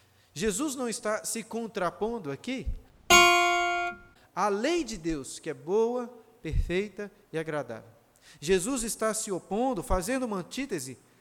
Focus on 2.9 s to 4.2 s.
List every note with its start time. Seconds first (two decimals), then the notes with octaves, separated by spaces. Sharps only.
3.10 F4 C#6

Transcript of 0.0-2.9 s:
Jesus não está se contrapondo aqui